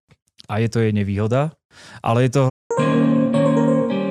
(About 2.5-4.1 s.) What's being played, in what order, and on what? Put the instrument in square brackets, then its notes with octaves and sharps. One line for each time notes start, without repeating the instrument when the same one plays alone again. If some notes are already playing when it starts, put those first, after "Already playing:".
[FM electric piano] A#4
[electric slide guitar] D#3 A#3 C#4 [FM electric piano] C5
[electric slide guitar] D#3 A#3 C#4 [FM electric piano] C#5
[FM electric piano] C5
A#4
C5
[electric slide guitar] G3 C#4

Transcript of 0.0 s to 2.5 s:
a je to jej nevýhoda. Ale je to